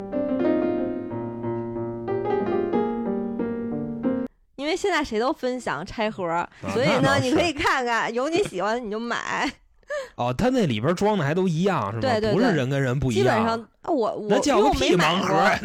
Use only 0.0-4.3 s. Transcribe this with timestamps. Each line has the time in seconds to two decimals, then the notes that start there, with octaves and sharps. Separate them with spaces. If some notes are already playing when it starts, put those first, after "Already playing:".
Already playing: G3
0.12 C4 D4
0.29 C4
0.39 F4
0.44 C4 D#4
0.62 F4
0.78 C4
1.10 A#2
1.43 A#2
1.75 A#2
2.08 A#2 G4
2.25 G#4
2.30 G4
2.40 G#3
2.46 F4
2.52 G4
2.73 A#3 G#4
3.06 G3
3.39 A#3
3.71 D3
4.03 A#3 C4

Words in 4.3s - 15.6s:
因为现在谁都分享拆盒，所以呢，你可以看看，有你喜欢的你就买。哦，它那里边装的还都一样是吗？对对对不是人跟人不一样。基本上，啊我我那叫个屁盲盒，